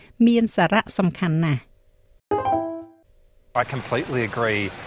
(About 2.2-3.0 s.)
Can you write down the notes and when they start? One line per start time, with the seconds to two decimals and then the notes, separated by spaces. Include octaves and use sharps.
2.31 G#4
2.38 C5
2.45 G5
2.52 E4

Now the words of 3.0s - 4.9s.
I completely agree